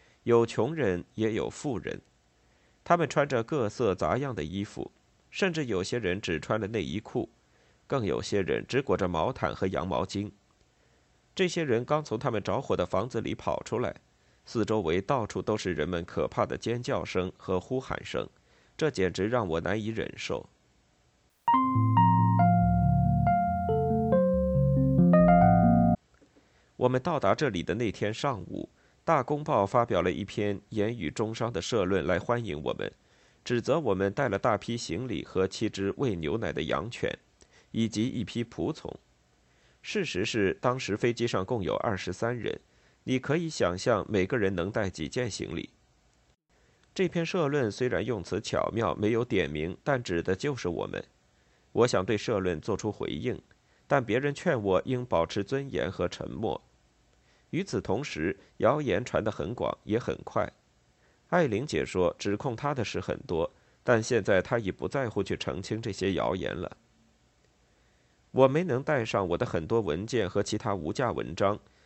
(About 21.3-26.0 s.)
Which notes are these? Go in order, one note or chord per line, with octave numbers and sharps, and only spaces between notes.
A#5
C4 C6
A2
F3 A#5
A2
F3 F5
C#2
C#3
A3
F#3 F5
F2
C#3 A4
A3
F#3 C5
C#2
C#3
C4
F3
D#5
A1
F5
A2 F#5
A#3